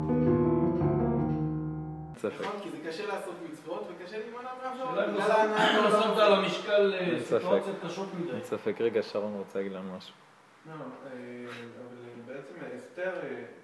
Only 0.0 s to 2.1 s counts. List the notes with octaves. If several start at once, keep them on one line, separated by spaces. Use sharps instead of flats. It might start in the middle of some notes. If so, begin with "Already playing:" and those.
Already playing: D#2
B3
A#2
E4
F3
D2
A#3
D#3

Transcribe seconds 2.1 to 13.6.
ספק. נכון? כי זה קשה לעשות מצוות וקשה להימנע אולי מעבירות. בגלל ההנאה לא שמת על המשקל אה. סיטואציות קשות מדי. אין ספק. רגע, שרון רוצה להגיד לנו משהו. לא, אה, אבל בעצם אסתר אה,